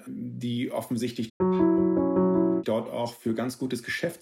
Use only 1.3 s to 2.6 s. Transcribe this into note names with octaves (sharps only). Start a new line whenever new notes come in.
F#3
E4
F#3
C#4
F#3
E4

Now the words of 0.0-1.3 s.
die offensichtlich